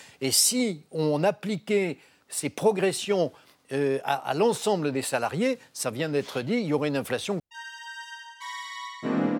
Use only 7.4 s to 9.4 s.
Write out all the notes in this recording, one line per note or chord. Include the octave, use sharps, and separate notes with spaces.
A#5 G6
B5 C#6 A#6
B2 E3 G#3 A#3 C4 D4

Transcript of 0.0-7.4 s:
Et si on appliquait ces progressions euh, à, à l'ensemble des salariés, ça vient d'être dit, il y aurait une inflation